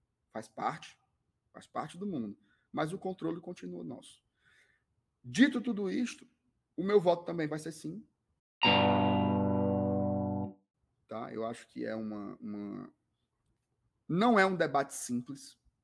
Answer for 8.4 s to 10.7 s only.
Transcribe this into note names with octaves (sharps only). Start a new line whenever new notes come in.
G2 B2 A#5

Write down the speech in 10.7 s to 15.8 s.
Tá? Eu acho que é uma, uma. Não é um debate simples.